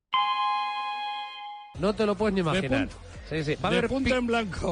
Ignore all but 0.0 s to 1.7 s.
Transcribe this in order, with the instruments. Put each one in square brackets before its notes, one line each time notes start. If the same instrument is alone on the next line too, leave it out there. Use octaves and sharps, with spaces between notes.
[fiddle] G#5 [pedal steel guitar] C6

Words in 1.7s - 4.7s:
No te lo puedes ni imaginar. Sí, sí. Va a haber punta en blanco.